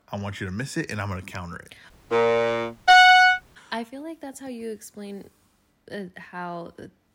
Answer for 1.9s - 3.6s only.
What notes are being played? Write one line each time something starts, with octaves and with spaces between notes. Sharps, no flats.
A#2
F#5